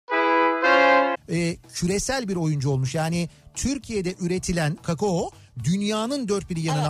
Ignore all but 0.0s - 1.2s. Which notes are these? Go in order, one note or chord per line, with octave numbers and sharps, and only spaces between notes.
E4 G#4 B4
C#4 F4 C5